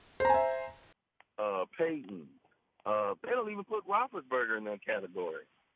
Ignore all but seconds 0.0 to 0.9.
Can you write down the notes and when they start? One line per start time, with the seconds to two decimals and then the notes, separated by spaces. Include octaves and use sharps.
0.20 C5
0.25 A#5
0.30 G#5
0.34 E5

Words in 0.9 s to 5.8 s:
uh, Peyton. Uh, they don't even put Roethlisberger in that category.